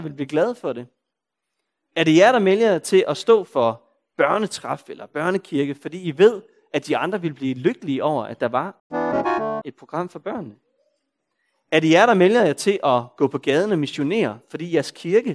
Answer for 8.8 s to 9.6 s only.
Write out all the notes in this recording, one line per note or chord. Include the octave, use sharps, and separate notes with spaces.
E3 B3 D4
B2 E3 G#3 C#4
D#4 F4 F#4 G#5
D3 A3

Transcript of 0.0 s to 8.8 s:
vil blive glade for det? Er det jer, der melder jer til at stå for børnetræf eller børnekirke, fordi I ved, at de andre vil blive lykkelige over, at der var